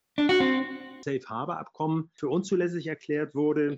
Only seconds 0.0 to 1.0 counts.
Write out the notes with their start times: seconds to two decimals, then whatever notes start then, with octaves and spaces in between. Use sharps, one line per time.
0.18 D4
0.29 F#4
0.40 C4